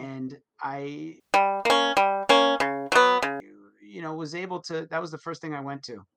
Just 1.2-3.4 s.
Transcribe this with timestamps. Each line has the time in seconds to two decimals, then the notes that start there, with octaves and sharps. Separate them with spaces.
1.34 G3
1.65 A#3 C#4
1.97 G3
2.29 A#3 C#4
2.60 C#3
2.92 F#3 B3
3.22 C#3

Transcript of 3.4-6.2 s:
you know was able to that was the first thing I went to